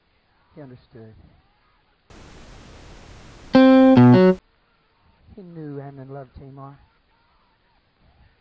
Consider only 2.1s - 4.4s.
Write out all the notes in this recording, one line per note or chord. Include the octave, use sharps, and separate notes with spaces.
C4
B2
F#3